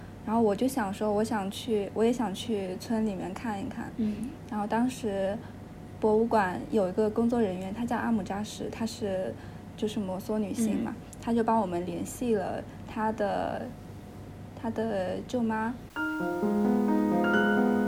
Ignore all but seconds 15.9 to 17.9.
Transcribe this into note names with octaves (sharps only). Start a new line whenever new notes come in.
D#4 F6
F3
G#3
B3
D#4
F3
F6
G#3 F#6
B3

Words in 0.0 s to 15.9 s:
然后我就想说，我想去，我也想去村里面看一看。嗯。然后当时。博物馆有一个工作人员，她叫阿姆扎什，她是就是摩梭女性嘛，她就帮我们联系了她的她的舅妈，